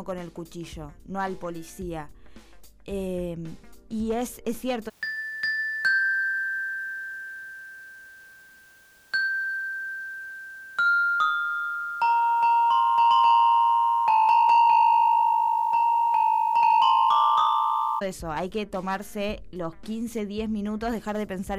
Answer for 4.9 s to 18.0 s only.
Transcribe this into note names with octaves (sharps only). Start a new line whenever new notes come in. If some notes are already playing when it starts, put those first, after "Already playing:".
A6
A6
G6
G6
F6
D#6
A#5
A#5
C6
A#5
C6
A#5
A5
A#5
A#5
A5
A#5
A5
A#5
A5
A#5
C6
D6
D#6